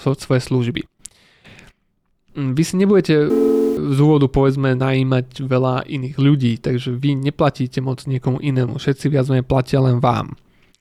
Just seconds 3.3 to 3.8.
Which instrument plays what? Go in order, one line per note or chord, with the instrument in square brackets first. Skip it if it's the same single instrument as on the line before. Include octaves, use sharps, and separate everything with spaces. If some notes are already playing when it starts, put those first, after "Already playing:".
Already playing: [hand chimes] A#3 C#4 F4 G#4 A4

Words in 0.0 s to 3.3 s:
svoje služby, mm, vy si nebudete